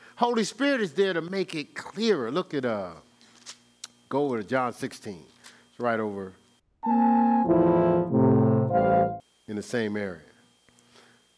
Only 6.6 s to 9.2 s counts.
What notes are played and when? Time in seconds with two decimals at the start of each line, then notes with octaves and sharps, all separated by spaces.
6.85 A#3 C4 G#5 A5
7.45 E2 A2 F3 E4
8.10 A2 C3
8.70 A1 G3 C5 F5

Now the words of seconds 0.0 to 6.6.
Holy Spirit is there to make it clearer. Look at, uh, go over to John 16. It's right over